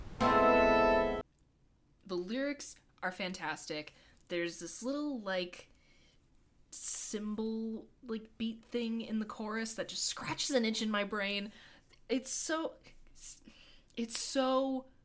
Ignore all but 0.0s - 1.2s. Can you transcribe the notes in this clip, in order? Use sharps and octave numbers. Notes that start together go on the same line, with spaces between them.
G#3 B3 C4 E4 A4 E5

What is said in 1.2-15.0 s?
The lyrics are fantastic. There's this little, like, cymbal, like, beat thing in the chorus that just scratches an itch in my brain. It's so it's so